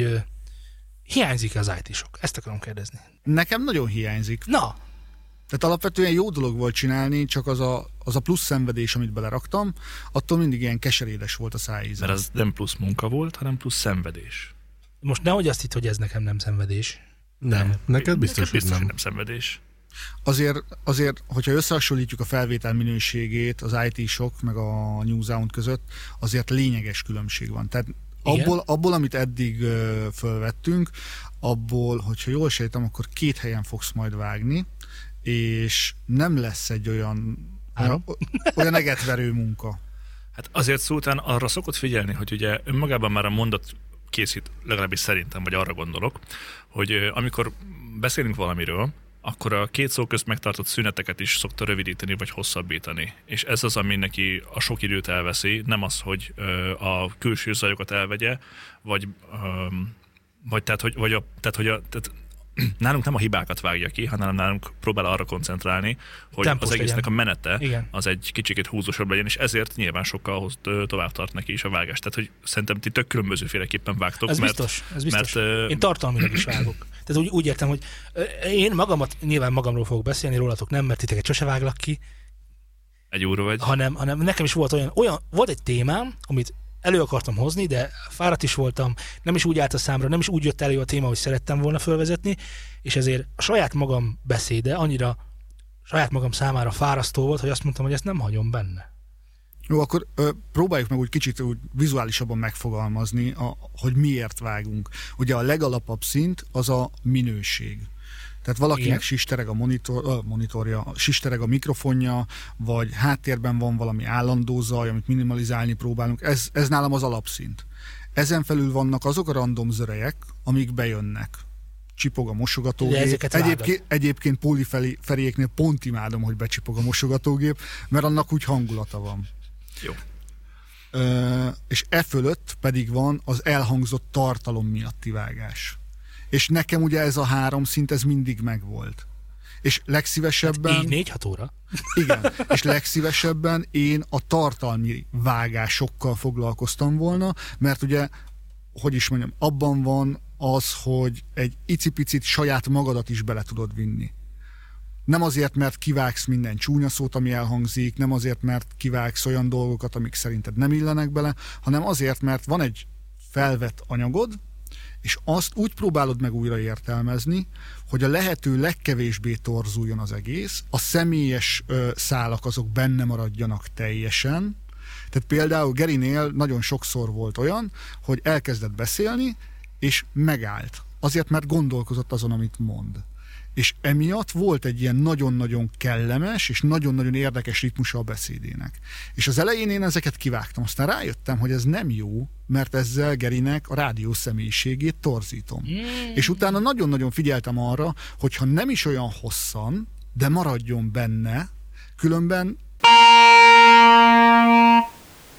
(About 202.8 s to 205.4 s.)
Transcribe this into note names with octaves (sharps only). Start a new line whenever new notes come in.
A#3 A#4